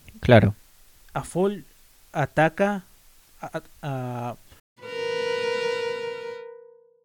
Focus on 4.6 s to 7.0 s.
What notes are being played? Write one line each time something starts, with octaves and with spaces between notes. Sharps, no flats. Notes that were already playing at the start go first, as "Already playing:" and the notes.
A#4 B4